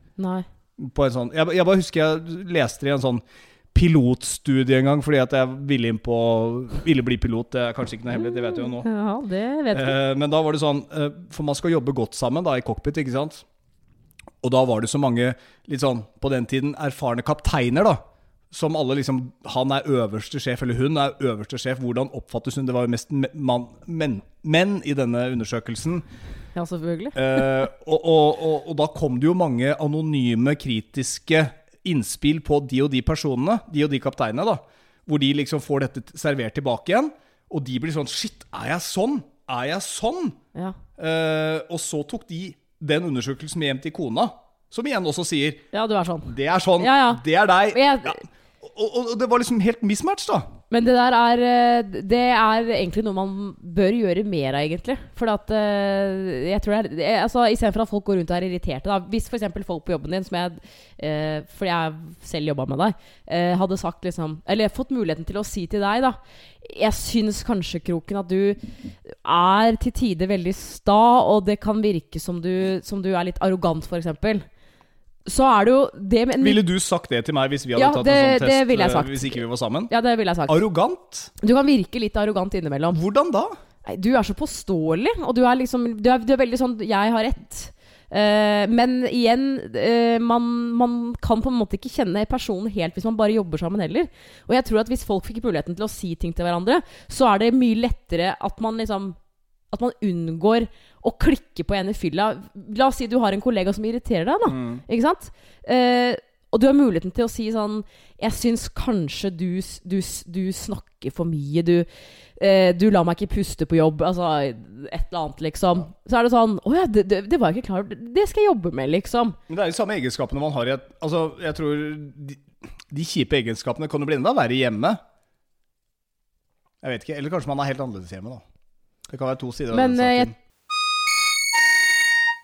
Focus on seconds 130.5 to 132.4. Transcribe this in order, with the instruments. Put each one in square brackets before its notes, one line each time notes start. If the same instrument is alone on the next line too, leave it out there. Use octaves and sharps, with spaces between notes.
[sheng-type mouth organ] D#6
[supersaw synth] C#7
[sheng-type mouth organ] A#5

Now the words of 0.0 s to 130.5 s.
Nei. På en sånn, jeg, jeg bare husker jeg leste det i en sånn pilotstudie en gang, fordi at jeg ville inn på Ville bli pilot. Det er kanskje ikke noe hemmelig, det vet jeg jo nå. Ja, det vet vi. Eh, men da var det sånn eh, For man skal jobbe godt sammen da i cockpit, ikke sant? Og da var det så mange litt sånn på den tiden erfarne kapteiner, da. Som alle liksom Han er øverste sjef, eller hun er øverste sjef. Hvordan oppfattes hun? Det var jo mest menn men, menn i denne undersøkelsen. Ja, selvfølgelig. Eh, og, og, og, og da kom det jo mange anonyme, kritiske innspill på de og de personene, de og de kapteinene, da. Hvor de liksom får dette servert tilbake igjen. Og de blir sånn Shit, er jeg sånn? Er jeg sånn? Ja. Uh, og så tok de den undersøkelsen med hjem til kona, som igjen også sier ja, du er sånn. Det er sånn. Ja, ja. Det er deg. Jeg- Ja. Og, og, det var liksom helt mismatch, da. Men det der er eh, Det er egentlig noe man bør gjøre mer av, egentlig. For at eh, jeg tror det er jeg- altså, Istedenfor at folk går rundt og er irriterte. Da. Hvis f.eks. folk på jobben din, som jeg eh, Fordi jeg selv jobba med deg, eh, hadde sagt liksom Eller fått muligheten til å si til deg, da Jeg syns kanskje, Kroken, at du er til tider veldig sta, og det kan virke som du, som du er litt arrogant, f.eks. Så er det jo det med Ville du sagt det til meg hvis vi hadde Ja, tatt det- en sånn det test jeg eh, sagt. hvis ikke vi var sammen? Ja, det ville jeg sagt. Arrogant? Du kan virke litt arrogant innimellom. Hvordan da? Nei, du er så påståelig, og du er liksom Du er, du er veldig sånn 'jeg har rett'. Uh, men igjen, uh, man, man kan på en måte ikke kjenne personen helt hvis man bare jobber sammen heller. Og jeg tror at hvis folk fikk muligheten til å si ting til hverandre, så er det mye lettere at man liksom At man unngår å klikke på en i fylla. La oss si du har en kollega som irriterer deg, da. Ikke sant? Eh, og du har muligheten til å si sånn Jeg syns kanskje du, du, du snakker for mye. Du, eh, du lar meg ikke puste på jobb. Altså et eller annet, liksom. Så er det sånn Å ja, det, det, det var jeg ikke klar over. Det skal jeg jobbe med, liksom. Men det er jo samme egenskapene man har i et Altså, jeg tror de, de kjipe egenskapene kan jo bli enda verre hjemme. Jeg vet ikke. Eller kanskje man er helt annerledes hjemme, da. Det kan være to sider Men av eh, den jeg, saken.